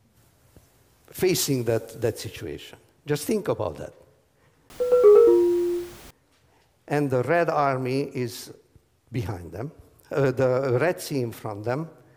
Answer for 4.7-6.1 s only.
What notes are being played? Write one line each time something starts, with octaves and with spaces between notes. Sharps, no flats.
B4
B4
G#4
A#4
F4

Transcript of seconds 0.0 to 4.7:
facing that, that situation. Just think about that.